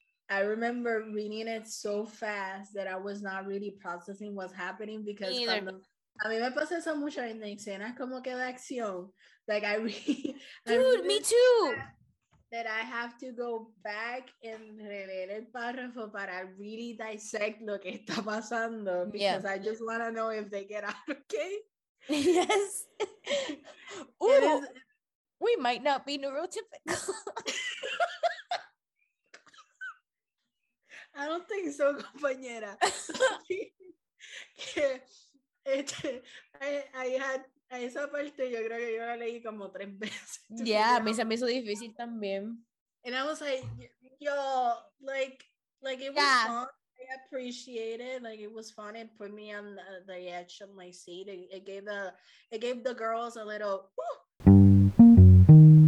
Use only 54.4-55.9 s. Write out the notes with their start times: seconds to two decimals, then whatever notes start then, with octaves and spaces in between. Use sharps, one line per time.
54.47 G2
54.99 A#3
55.17 F#2
55.49 D#3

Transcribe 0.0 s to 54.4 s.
I remember reading it so fast that I was not really processing what's happening because cuando, a mí me pasa eso mucho en escenas como que de acción. Like I read, Dude, read me too. that I have to go back and releer el párrafo para really dissect lo que está pasando Yeah. because I just want to know if they get out okay. yes. It Ooh, is- we might not be neurotypical. I don't think so, compañera. que, este, I, I had, a esa parte yo creo que yo la leí como tres veces. yeah, me se me hizo difícil también. And I was like, yo, like, like it was Yeah. fun. I appreciate it. Like it was fun. It put me on the, the edge of my seat. It, it gave the it gave the girls a little woo,